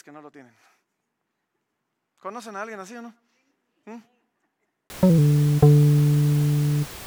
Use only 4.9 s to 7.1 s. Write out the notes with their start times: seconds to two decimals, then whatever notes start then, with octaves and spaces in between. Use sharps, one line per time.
5.03 F#3
5.10 E3
5.18 D3
5.63 D3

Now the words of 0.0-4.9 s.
que no lo tienen. ¿Conocen a alguien así o no? ¿Mm?